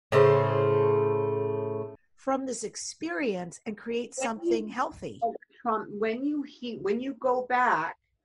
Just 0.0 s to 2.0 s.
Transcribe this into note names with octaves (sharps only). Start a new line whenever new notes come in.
A2 C#3 A3 C5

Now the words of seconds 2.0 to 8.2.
from this experience and create something healthy? When you he, when you go back